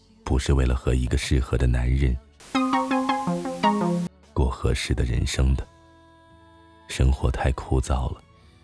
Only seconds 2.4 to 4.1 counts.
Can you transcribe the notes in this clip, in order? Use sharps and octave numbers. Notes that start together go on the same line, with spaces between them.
C4 C6 D#6
C4 A#5 C#6
C4 G#5 C6
C4 G#5 C6
F3
C4
G#3 A#5 C#6
F3